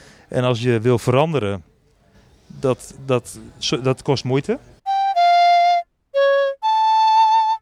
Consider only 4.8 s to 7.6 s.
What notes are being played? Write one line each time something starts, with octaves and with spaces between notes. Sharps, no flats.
G5
F5
C#5
A5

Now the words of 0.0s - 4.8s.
En als je wil veranderen, dat, dat, dat kost moeite.